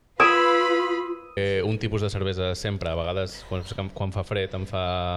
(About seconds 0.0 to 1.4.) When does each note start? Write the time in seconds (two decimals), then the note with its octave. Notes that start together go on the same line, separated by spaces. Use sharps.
0.20 F4 B4 F5 B5 D#6 E6 G#6 D7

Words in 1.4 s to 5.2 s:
un tipus de cervesa sempre, a vegades quan, quan fa fred em fa